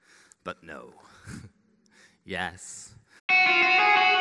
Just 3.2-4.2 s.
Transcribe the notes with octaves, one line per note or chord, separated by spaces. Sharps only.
F#4
F4
F#4
G#4
F#4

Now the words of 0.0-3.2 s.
but no. yes,